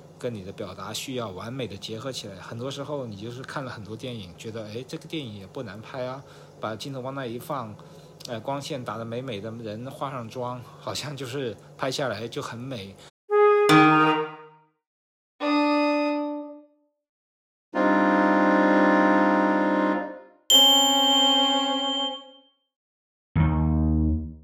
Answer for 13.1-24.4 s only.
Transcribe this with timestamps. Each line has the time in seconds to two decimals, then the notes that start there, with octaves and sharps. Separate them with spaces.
13.30 G#4
13.69 D#3
13.90 A#5
15.40 D4 D#6
17.74 G3 C4 D4 D#4 F4
20.50 C4 C#4 G7
23.35 D#2 D#3